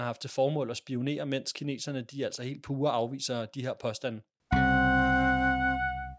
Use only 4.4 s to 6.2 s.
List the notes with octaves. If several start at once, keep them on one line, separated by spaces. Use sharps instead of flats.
C2 C#3 C4 F#5